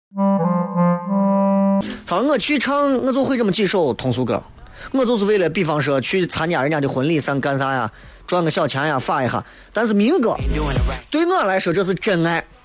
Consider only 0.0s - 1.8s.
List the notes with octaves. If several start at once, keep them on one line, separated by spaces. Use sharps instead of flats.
G3
E3
F3
F3
G3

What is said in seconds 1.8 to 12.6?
他说我去唱，我就会这么几首通俗歌，我就是为了比方说去参加人家的婚礼，上干啥呀，赚个小钱呀，发一下。但是民歌对我来说这是真爱，